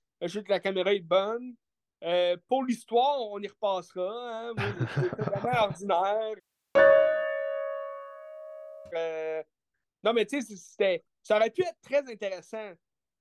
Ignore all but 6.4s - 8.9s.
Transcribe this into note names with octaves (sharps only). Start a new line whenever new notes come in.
C#5 D#5 C#6 F#6 A6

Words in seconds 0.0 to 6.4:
Je trouve que la caméra est bonne. Euh, pour l'histoire, on y repassera. Hein? Vraiment ordinaire.